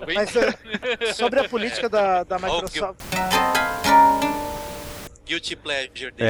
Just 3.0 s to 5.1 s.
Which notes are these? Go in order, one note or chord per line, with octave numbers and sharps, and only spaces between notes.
F#3 E5
B3 C4 A4 C5 D#5
C5 F5 G#5 B5
G#3 C#4 A#4 B4 D5
D4